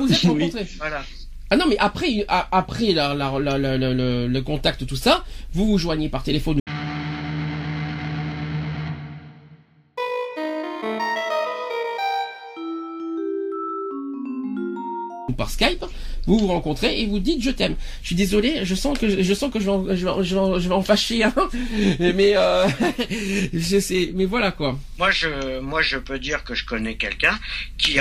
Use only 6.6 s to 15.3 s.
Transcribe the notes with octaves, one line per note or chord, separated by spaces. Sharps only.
D#2 D3
B4
D#4
F4
A3
A#5
E5
D#5
B4
A#4
A#4
G5
E4
E4
G4
E6
G4
C#4
B3
C4
G#3
F4
A#5
F5